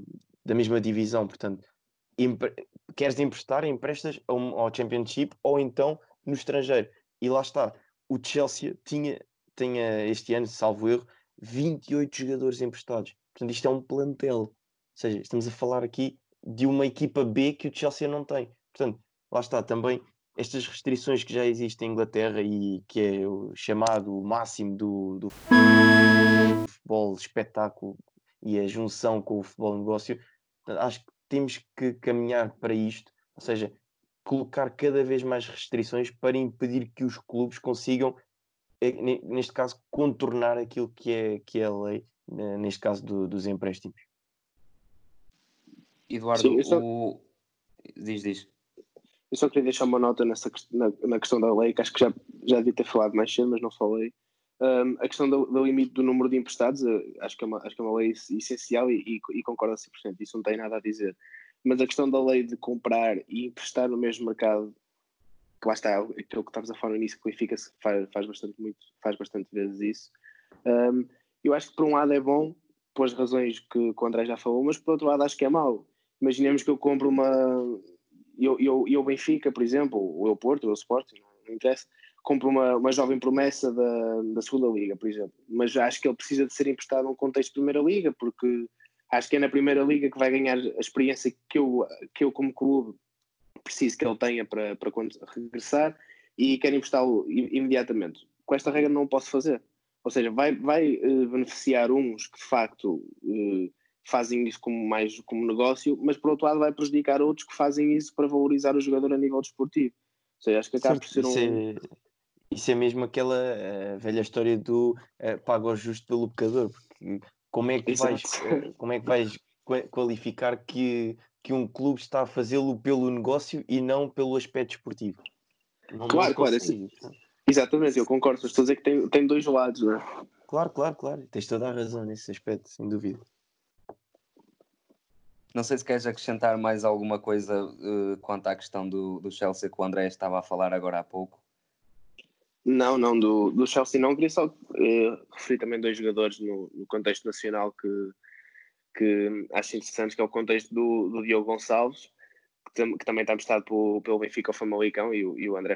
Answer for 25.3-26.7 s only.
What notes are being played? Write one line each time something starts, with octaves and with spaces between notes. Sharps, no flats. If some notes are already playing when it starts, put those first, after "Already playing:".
A2 A3 B3 E4 G#6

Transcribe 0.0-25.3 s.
da mesma divisão. Portanto, queres emprestar, emprestas ao, ao Championship ou então no estrangeiro. E lá está, o Chelsea tinha, tinha este ano, salvo erro, 28 jogadores emprestados. Portanto, isto é um plantel. Ou seja, estamos a falar aqui de uma equipa B que o Chelsea não tem. Portanto, lá está também estas restrições que já existem em Inglaterra e que é o chamado máximo do, do